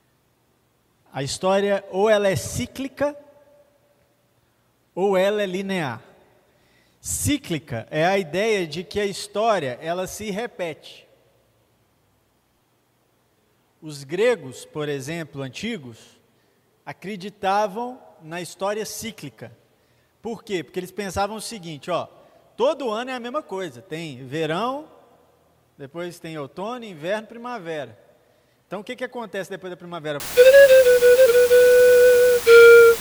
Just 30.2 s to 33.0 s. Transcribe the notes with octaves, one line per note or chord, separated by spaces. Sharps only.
B4
C5
C#5
C5
B4
B4
C5
A#4
B4
B4
A#4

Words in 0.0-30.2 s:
A história ou ela é cíclica ou ela é linear. Cíclica é a ideia de que a história ela se repete. Os gregos, por exemplo, antigos, acreditavam na história cíclica. Por quê? Porque eles pensavam o seguinte, ó, todo ano é a mesma coisa. Tem verão, depois tem outono, inverno, primavera. Então o que, que acontece depois da primavera?